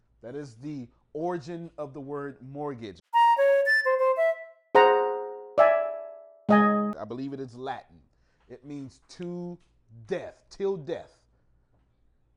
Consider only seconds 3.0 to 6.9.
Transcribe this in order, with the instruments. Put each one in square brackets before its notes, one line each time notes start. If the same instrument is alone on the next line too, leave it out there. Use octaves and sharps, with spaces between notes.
[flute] A#5
C#5
A6
C5
C5
E5
[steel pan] G#4 C5 F#5 A#5
D5 E5 G#5
G#3 D#5 G#5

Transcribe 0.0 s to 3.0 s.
That is the origin of the word mortgage.